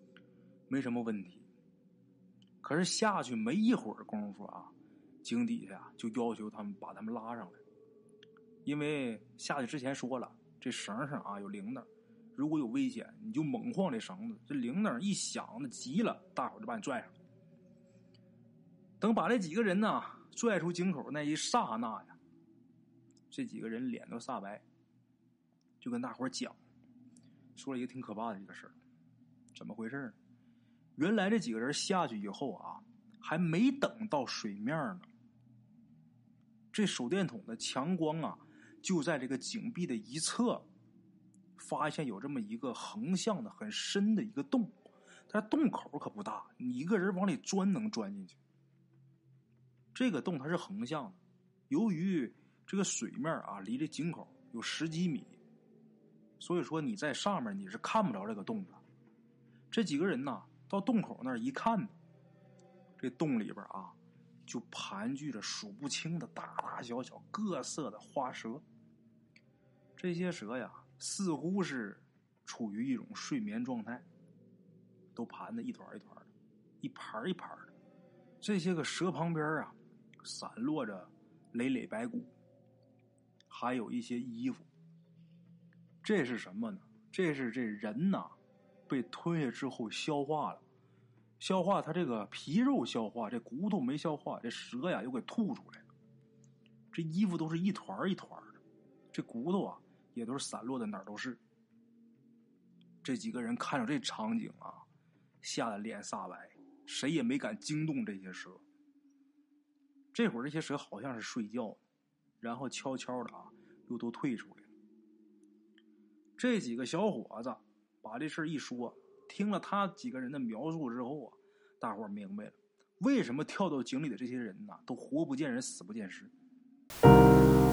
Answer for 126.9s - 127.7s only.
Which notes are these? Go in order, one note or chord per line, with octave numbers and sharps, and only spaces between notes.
C2 C3 D#3 A#4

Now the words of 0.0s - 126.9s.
没什么问题。可是下去没一会儿功夫啊。井底下就要求他们把他们拉上来，因为下去之前说了，这绳上啊有铃铛，如果有危险，你就猛晃这绳子，这铃铛一响，那急了，大伙就把你拽上。等把这几个人呢拽出井口那一刹那呀，这几个人脸都煞白，就跟大伙讲，说了一个挺可怕的一个事，怎么回事呢？原来这几个人下去以后啊，还没等到水面呢。这手电筒的强光啊，就在这个井壁的一侧，发现有这么一个横向的很深的一个洞，但洞口可不大，你一个人往里钻能钻进去。这个洞它是横向的，由于这个水面啊离这井口有十几米，所以说你在上面你是看不着这个洞的。这几个人呐，到洞口那儿一看，这洞里边啊。就盘踞着数不清的大大小小、各色的花蛇。这些蛇呀，似乎是处于一种睡眠状态，都盘的一团一团的，一盘一盘的。这些个蛇旁边啊，散落着累累白骨，还有一些衣服。这是什么呢？这是这人呐，被吞下之后消化了。消化它这个皮肉消化，这骨头没消化，这蛇呀又给吐出来了。这衣服都是一团一团的，这骨头啊也都是散落的哪儿都是。这几个人看着这场景啊，吓得脸煞白，谁也没敢惊动这些蛇。这会儿这些蛇好像是睡觉，然后悄悄的啊，又都退出来了。这几个小伙子把这事一说，听了他几个人的描述之后啊，大伙儿明白了，为什么跳到井里的这些人呢，都活不见人，死不见尸。